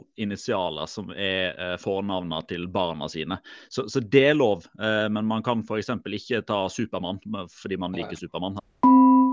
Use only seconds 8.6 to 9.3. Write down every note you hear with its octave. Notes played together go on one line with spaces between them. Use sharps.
C4 B5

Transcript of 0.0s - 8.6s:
initialer som er eh, fornavna til barna sine. Så, så, det er lov. Eh, men man kan f.eks. ikke ta Supermann fordi man liker Supermann.